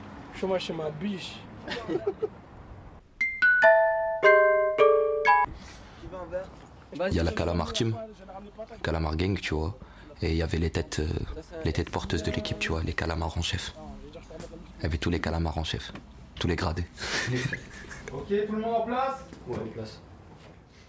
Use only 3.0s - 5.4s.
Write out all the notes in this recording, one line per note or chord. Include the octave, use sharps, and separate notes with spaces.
C7
F#6
E5 A5 A6
G4 G#4 D#5 C6 G6 C7
G#4 A4 D5 D6
G#5 B5 G#6 C#7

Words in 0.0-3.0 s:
Chômage, c'est ma biche.